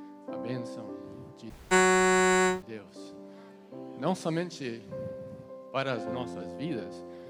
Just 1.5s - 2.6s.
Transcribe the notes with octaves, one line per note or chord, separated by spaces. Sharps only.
F#3